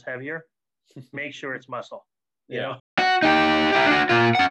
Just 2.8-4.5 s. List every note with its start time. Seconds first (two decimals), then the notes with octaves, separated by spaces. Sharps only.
2.99 F#4
3.23 D#4 G4
3.73 E4 G4
3.86 D4 F#4
4.09 A#2 F4
4.35 C#4 F#5